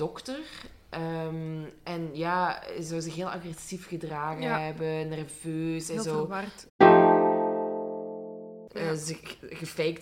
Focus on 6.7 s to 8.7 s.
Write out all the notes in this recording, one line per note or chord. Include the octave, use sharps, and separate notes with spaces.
F3 A3 D#4 G4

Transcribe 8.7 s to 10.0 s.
eh, Ja. zich gefaked